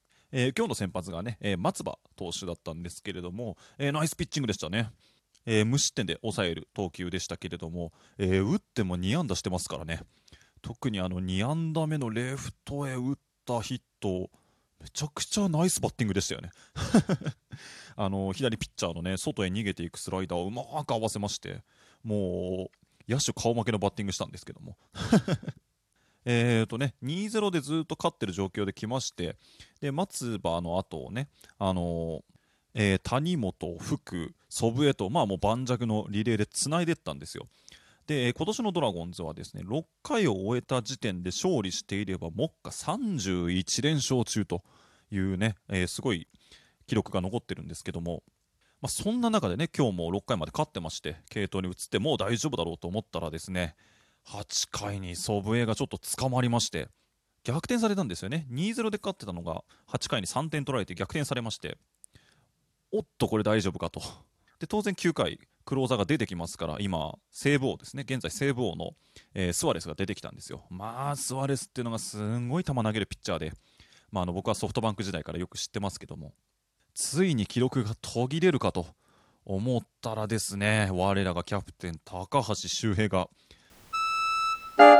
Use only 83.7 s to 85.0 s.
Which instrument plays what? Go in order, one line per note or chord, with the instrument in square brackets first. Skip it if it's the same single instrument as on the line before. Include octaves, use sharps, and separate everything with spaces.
[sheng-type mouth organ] E6
[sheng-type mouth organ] D4 G#4 [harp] F5